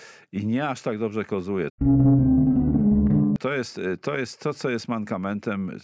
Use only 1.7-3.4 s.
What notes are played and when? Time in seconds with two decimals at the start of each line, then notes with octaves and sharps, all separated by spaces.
1.81 C2 C#4
1.99 C3 C#4
2.19 D2 C4
2.37 D3
2.47 C4
2.55 D2 B3
2.68 C#4
2.74 D3 A3
2.80 G#3
2.91 D2
3.10 D3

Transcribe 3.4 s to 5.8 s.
To jest, e, to jest to, co jest mankamentem e,